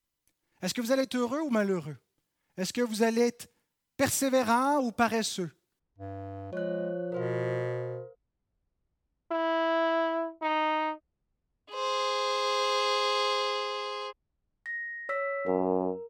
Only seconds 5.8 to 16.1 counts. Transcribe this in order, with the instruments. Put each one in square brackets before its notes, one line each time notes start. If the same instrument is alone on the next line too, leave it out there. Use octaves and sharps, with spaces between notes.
[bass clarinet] G2
[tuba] F3 [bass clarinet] G#3 [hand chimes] C#5 F#6
[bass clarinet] B2 [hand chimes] A#4 C5 F5
[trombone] E4
D#4
[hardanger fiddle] G#4 C5
[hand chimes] A#6
C#5 E6 B6
[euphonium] F#2 [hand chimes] A#4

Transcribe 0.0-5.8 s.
Est-ce que vous allez être heureux ou malheureux? Est-ce que vous allez être persévérant ou paresseux?